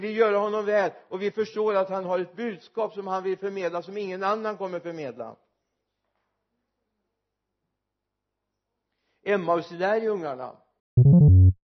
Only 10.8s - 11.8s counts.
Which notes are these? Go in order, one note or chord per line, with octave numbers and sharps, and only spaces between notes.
B2
C#3
F3
D3
F#2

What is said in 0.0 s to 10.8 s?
vill göra honom väl och vi förstår att han har ett budskap som han vill förmedla som ingen annan kommer förmedla. Emmaus-lärjungarna